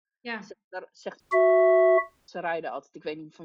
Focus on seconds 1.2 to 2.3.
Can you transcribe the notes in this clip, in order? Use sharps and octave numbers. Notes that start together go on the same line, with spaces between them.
F#4 E5